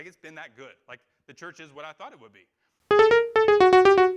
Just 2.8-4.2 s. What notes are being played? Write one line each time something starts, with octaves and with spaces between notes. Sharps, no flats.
G#4
A4
A#4
A4
G#4
F#4
F#4
G4
F#4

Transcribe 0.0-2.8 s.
Like it's been that good. Like the church is what I thought it would be.